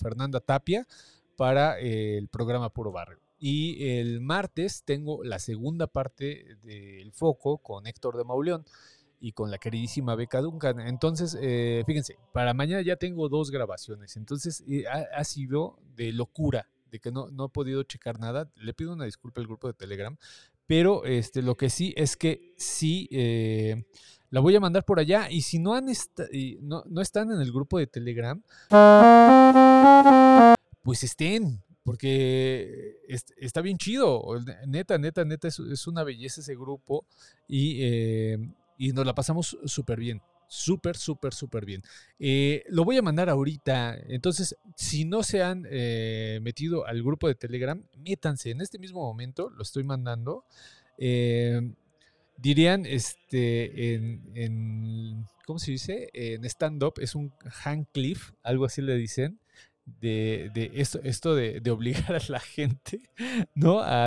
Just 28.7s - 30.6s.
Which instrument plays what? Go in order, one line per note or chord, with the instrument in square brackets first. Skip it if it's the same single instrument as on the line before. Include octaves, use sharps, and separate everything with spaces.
[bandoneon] G#3
A#3
C4
C4
C#4
C#4
C4
A#3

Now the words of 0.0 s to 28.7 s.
Fernanda Tapia para eh, el programa Puro Barrio. Y el martes tengo la segunda parte del foco con Héctor de Mauleón y con la queridísima Beca Duncan. Entonces, eh, fíjense, para mañana ya tengo dos grabaciones. Entonces, eh, ha, ha, sido de locura, de que no, no he podido checar nada. Le pido una disculpa al grupo de Telegram, pero este, lo que sí es que sí eh, la voy a mandar por allá y si no, han no, no están en el grupo de Telegram,